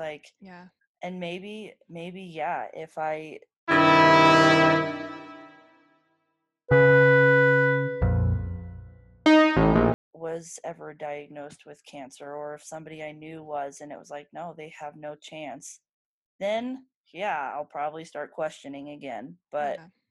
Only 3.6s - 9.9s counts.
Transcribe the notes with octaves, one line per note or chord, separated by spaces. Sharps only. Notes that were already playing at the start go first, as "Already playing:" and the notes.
G2 C3 D#3 E4
C#3 B4
A#1 F2
D#4
A1
A#1